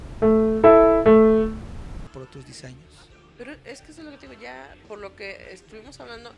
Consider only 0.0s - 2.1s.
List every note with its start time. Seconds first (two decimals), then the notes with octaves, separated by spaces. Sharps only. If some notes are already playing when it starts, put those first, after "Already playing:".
0.22 A3
0.64 E4 A4 E5
1.06 A3